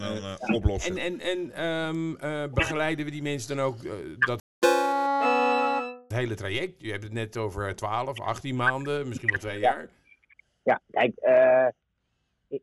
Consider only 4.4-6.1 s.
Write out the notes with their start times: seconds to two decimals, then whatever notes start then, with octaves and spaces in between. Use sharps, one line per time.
4.63 C#4 F4 B4 C5
5.21 B3 E6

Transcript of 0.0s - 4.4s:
eh, eh, oplossen. en, en, en ehm, eh, begeleiden we die mensen dan ook dat